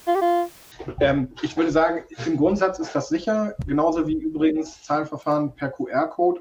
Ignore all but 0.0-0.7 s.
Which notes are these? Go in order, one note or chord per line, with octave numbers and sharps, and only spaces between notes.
F4
G4
F4